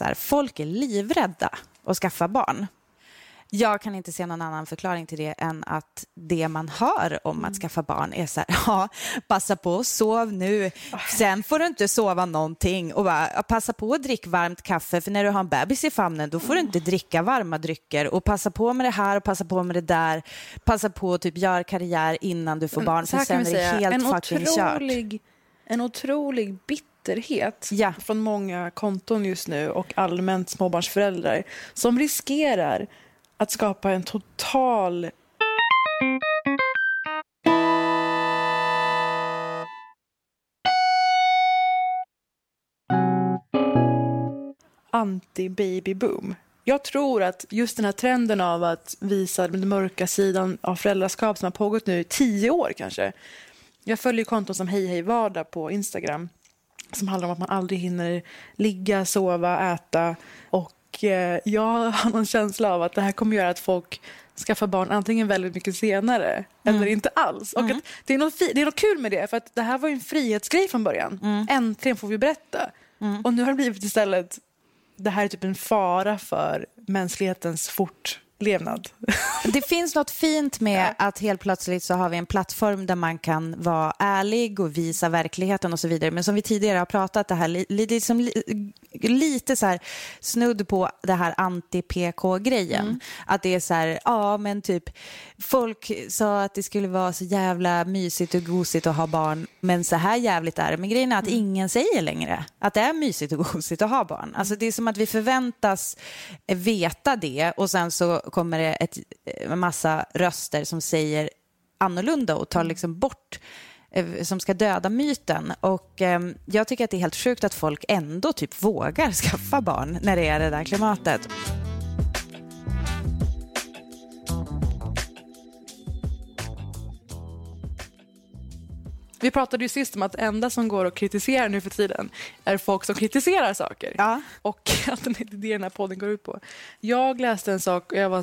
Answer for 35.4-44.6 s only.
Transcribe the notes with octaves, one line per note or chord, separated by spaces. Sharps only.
A4
A#5
C6
D#5
C4
D#5
C#4
C5
G6
D#4
E3 E4 D#5 A5 B5
F#5
C3 F#3 F#5 G#5
C4 C#4 G#4 D5
B2 E4 G#5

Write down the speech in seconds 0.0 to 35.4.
här, folk är livrädda att skaffa barn. Jag kan inte se någon annan förklaring till det än att det man hör om att skaffa barn är så här, ja, passa på och sov nu, sen får du inte sova någonting. Och bara, passa på att dricka varmt kaffe för när du har en bebis i famnen då får du inte dricka varma drycker. Och passa på med det här och passa på med det där, passa på att typ göra karriär innan du får barn Så för sen är det helt en fucking kört. otrolig, en otrolig bitterhet Ja. från många konton just nu och allmänt småbarnsföräldrar som riskerar att skapa en total